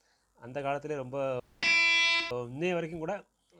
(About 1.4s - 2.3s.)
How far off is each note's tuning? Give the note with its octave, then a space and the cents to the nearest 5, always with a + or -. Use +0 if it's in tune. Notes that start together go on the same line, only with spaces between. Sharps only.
E4 +30